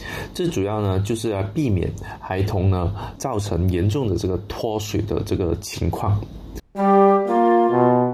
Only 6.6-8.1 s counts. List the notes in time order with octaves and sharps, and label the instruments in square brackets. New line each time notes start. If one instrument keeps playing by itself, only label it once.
[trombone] G3 [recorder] G4
[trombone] A#3 [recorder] F4
[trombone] B2